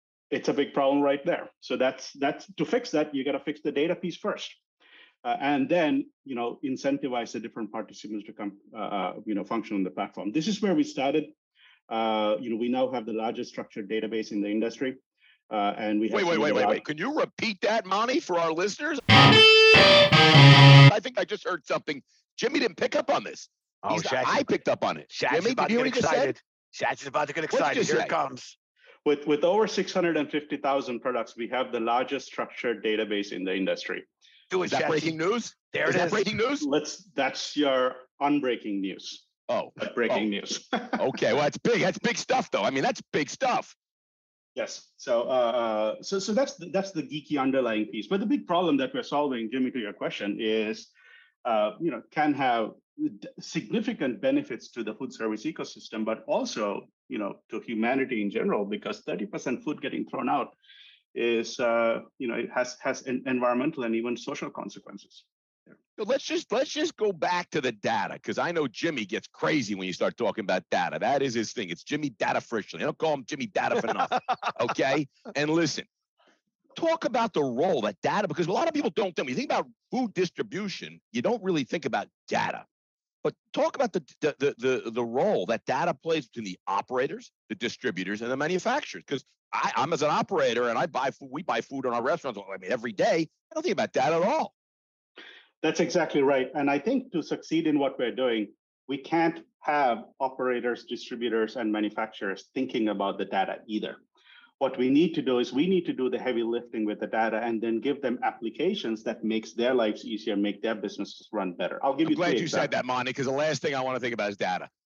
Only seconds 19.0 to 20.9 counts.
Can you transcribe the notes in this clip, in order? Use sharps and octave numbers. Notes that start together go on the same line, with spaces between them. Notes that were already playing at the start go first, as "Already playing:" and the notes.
A2 C#3
A4
D#2 D5
D#3
C#3
C#3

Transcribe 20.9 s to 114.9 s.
I think I just heard something. Jimmy didn't pick up on this. Oh, Shaq, I picked up on it. Shaq Jimmy, about did you to get excited. Shaq is about to get excited. Here say? it comes. With with over 650,000 products, we have the largest structured database in the industry. Do it, is that breaking news? There is it is. breaking news? Let's that's your unbreaking news. Oh, breaking oh. news. okay, well that's big. That's big stuff, though. I mean, that's big stuff. Yes. So, uh, uh, so, so that's the, that's the geeky underlying piece. But the big problem that we're solving, Jimmy, to your question, is, uh, you know, can have significant benefits to the food service ecosystem, but also, you know, to humanity in general, because 30% food getting thrown out is, uh, you know, it has has environmental and even social consequences. Let's just let's just go back to the data because I know Jimmy gets crazy when you start talking about data. That is his thing. It's Jimmy Data Frischling. I don't call him Jimmy Data for nothing. okay. And listen, talk about the role that data because a lot of people don't. When you think about food distribution, you don't really think about data. But talk about the, the the the role that data plays between the operators, the distributors, and the manufacturers. Because I'm as an operator and I buy food, we buy food in our restaurants. I mean, every day. I don't think about data at all. That's exactly right. And I think to succeed in what we're doing, we can't have operators, distributors, and manufacturers thinking about the data either. What we need to do is we need to do the heavy lifting with the data and then give them applications that makes their lives easier, make their businesses run better. I'll give I'm you. Glad you examples. said that, Monty, because the last thing I want to think about is data.